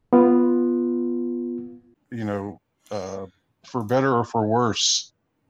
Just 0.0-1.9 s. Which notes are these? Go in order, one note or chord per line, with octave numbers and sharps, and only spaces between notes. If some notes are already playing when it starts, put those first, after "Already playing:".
B3 F4